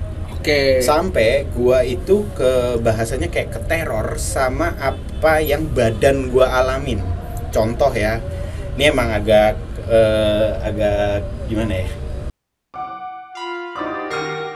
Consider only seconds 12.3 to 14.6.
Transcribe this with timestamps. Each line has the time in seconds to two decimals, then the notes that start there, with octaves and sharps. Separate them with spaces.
12.74 F#5 D6
13.35 F4 F5 B5
13.76 D#4 F#4 G4 C5 D5 D6 D#6 A6
14.10 D#3 A#4 C#6 F6 A#6 C7 D#7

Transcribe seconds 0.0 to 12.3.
Oke. Sampai gua itu ke bahasanya kayak keteror sama apa yang badan gua alamin. Contoh ya, ini emang agak eh, agak gimana ya?